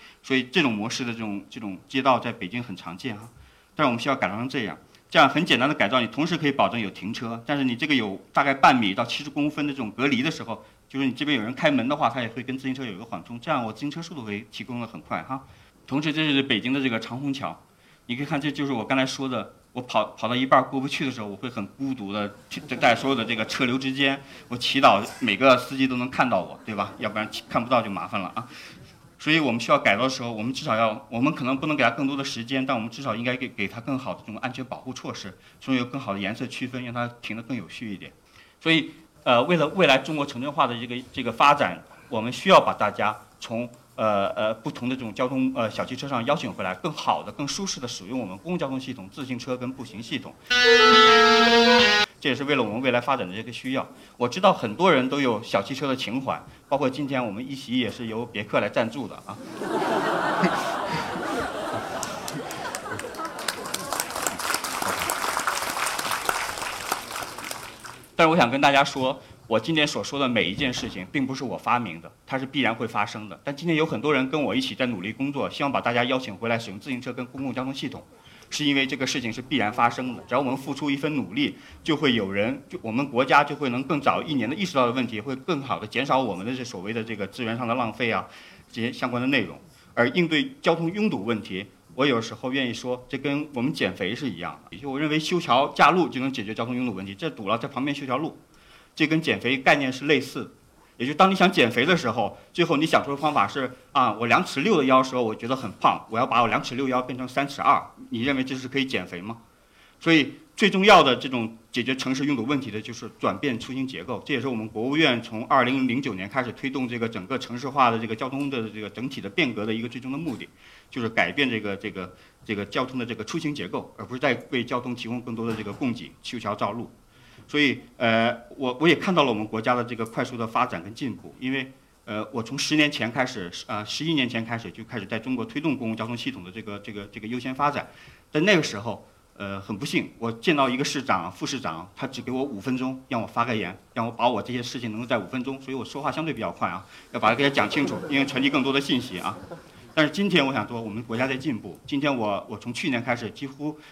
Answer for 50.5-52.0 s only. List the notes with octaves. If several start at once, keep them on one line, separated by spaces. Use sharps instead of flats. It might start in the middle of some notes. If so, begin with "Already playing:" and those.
Already playing: B3
A#4
A4
B3
A#3
B4
A#4
B4
G#3